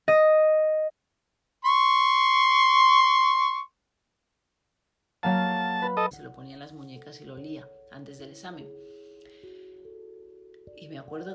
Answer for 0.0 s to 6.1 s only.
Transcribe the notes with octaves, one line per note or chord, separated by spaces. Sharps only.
D#5
C6 C#6
F#3 A#3 F5 A5
B4
A4 D#5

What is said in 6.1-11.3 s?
se lo ponía en las muñecas y lo olía antes del examen. Y me acuerdo